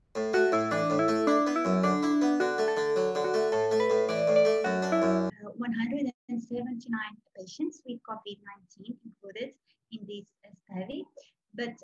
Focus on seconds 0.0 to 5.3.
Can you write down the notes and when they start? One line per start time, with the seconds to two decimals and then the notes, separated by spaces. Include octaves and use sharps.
0.15 A2
0.33 A3 F#4
0.52 A2 E4
0.71 E3 D4
0.90 A2
0.99 E4
1.08 A3
1.27 D4 E4
1.47 B3
1.56 E4
1.65 F#2
1.84 D3 D4
2.03 E4
2.22 B3
2.40 D3 F#4
2.58 A3
2.68 A4
2.77 D3
2.96 F#3
3.15 D3
3.24 F#4
3.34 A3
3.52 A2 A4
3.71 A3
3.80 B4
3.90 A2
4.09 E3 D5
4.28 A2
4.36 D5
4.45 A3
4.64 F#2 F#4
4.82 D4
4.92 E4
5.02 F#2